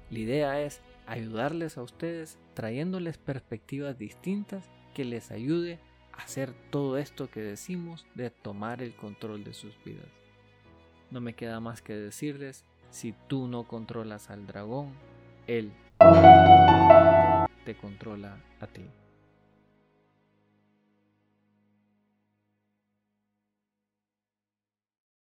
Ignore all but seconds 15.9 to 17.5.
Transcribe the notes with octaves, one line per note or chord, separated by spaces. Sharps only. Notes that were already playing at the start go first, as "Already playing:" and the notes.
F#2 E3 E5
F#5
F#5
A5
E5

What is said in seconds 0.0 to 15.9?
La idea es ayudarles a ustedes trayéndoles perspectivas distintas que les ayude a hacer todo esto que decimos de tomar el control de sus vidas. No me queda más que decirles, si tú no controlas al dragón, él